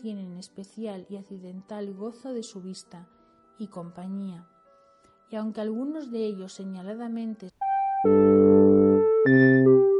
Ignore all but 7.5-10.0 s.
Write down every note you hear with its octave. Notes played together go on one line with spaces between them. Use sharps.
G5
G2 A4
C3 A6
G4